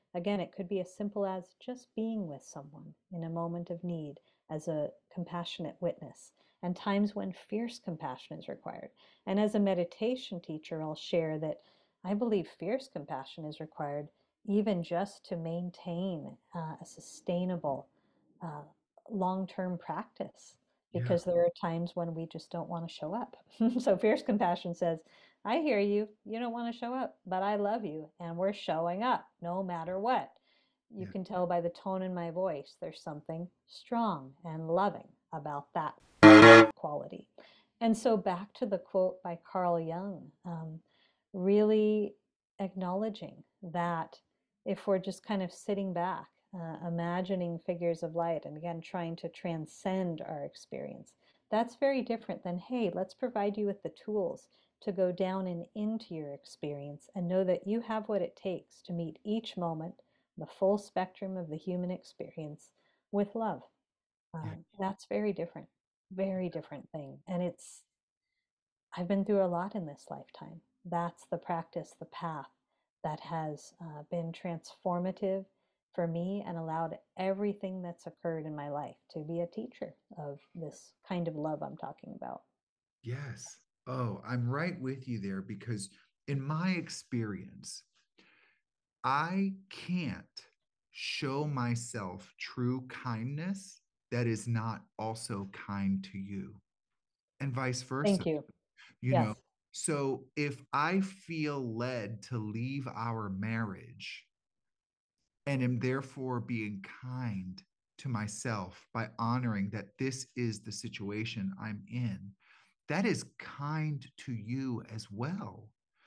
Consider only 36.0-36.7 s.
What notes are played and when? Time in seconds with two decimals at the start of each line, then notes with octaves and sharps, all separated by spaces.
36.23 G#2
36.42 A2